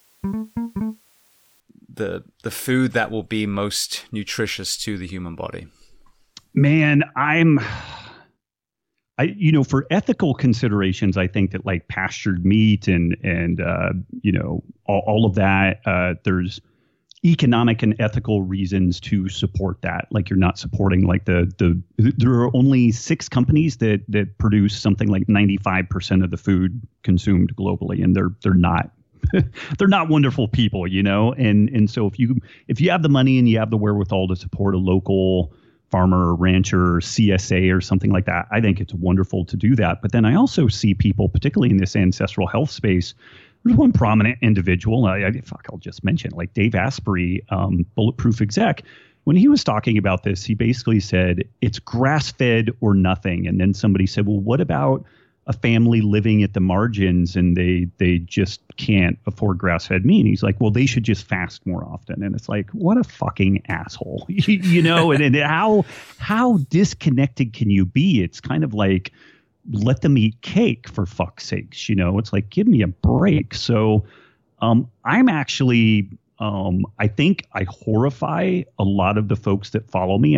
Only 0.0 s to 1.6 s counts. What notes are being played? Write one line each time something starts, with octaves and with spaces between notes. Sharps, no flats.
G3
A3
A#3
G3
A3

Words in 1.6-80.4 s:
the, the food that will be most nutritious to the human body? Man, I'm, I, you know, for ethical considerations, I think that like pastured meat and and uh, you know all, all of that, uh, there's economic and ethical reasons to support that. Like you're not supporting like the the there are only six companies that that produce something like 95% of the food consumed globally, and they're they're not they're not wonderful people, you know. And and so if you if you have the money and you have the wherewithal to support a local farmer rancher CSA or something like that. I think it's wonderful to do that. But then I also see people, particularly in this ancestral health space, there's one prominent individual, I, I fuck, I'll just mention, like Dave Asprey, um, Bulletproof exec. When he was talking about this, he basically said it's grass fed or nothing. And then somebody said, well, what about a family living at the margins and they they just can't afford grass fed meat. And he's like, well, they should just fast more often. And it's like, what a fucking asshole, you know? and, and how how disconnected can you be? It's kind of like let them eat cake for fuck's sakes. You know, it's like give me a break. So um, I'm actually um, I think I horrify a lot of the folks that follow me.